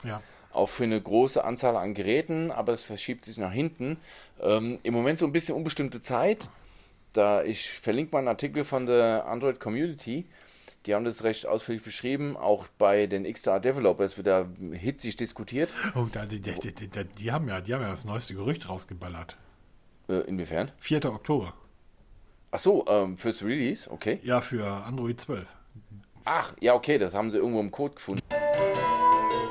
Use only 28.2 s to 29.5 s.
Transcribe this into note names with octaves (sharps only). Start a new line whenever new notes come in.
D4 A5
D#3 F#3 G3
E3 A#3 E4 B4
A3 C4
A2 A#3 A#4